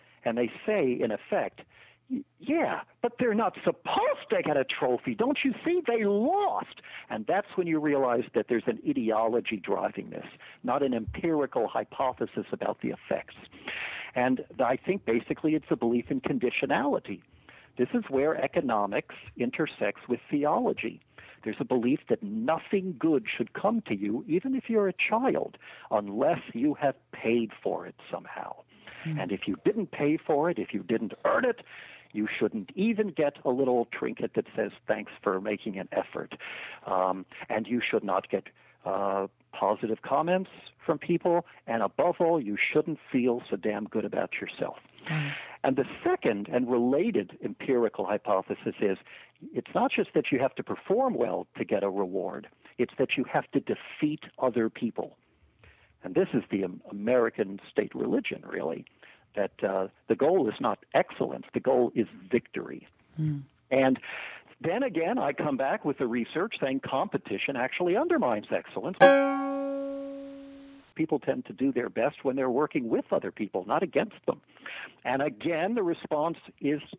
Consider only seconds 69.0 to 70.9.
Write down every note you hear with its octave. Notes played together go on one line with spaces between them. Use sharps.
C#4 F4 C#5 G5